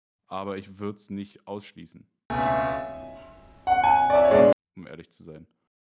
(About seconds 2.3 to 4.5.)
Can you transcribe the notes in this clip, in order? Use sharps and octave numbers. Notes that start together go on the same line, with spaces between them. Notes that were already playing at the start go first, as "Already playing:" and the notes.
Already playing: C#2 B2 A3 G#5
E5
F#5
G#5
D5
E5
C#5
B2 G#3 D4 D5